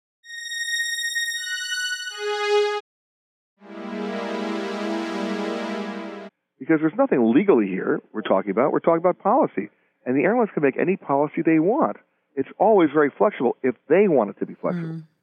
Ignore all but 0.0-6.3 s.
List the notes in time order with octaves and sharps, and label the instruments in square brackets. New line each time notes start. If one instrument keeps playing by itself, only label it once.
[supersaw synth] A#6
F#6
G#4
G3 G#3 A#3 E4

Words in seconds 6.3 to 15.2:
because there's nothing legally here we're talking about. We're talking about policy. And the airlines can make any policy they want. It's always very flexible if they want it to be flexible.